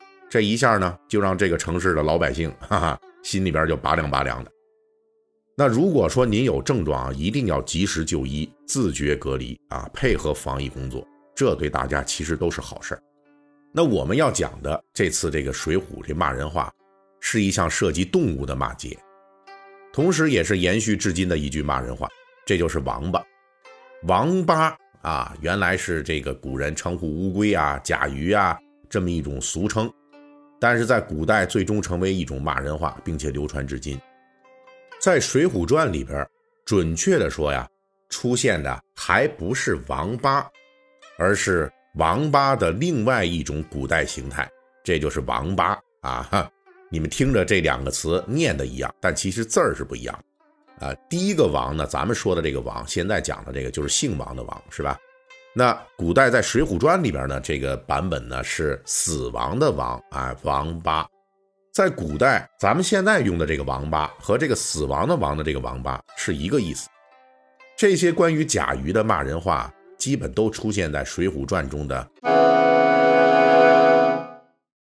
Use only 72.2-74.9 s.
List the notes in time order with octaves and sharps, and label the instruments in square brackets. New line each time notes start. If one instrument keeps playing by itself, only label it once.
[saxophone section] C#3 E3 B3 C4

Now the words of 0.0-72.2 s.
这一下呢，就让这个城市的老百姓，哈哈，心里边就拔凉拔凉的。那如果说您有症状啊，一定要及时就医，自觉隔离啊，配合防疫工作，这对大家其实都是好事那我们要讲的这次这个《水浒》这骂人话，是一项涉及动物的骂街，同时也是延续至今的一句骂人话，这就是“王八”。王八啊，原来是这个古人称呼乌龟啊、甲鱼啊这么一种俗称。但是在古代，最终成为一种骂人话，并且流传至今。在《水浒传》里边，准确的说呀，出现的还不是王八，而是王八的另外一种古代形态，这就是王八啊！哈，你们听着这两个词念的一样，但其实字儿是不一样。啊，第一个王呢，咱们说的这个王，现在讲的这个就是姓王的王，是吧？那古代在《水浒传》里边呢，这个版本呢是死亡的亡啊，王八。在古代，咱们现在用的这个王八和这个死亡的亡的这个王八是一个意思。这些关于甲鱼的骂人话，基本都出现在《水浒传》中的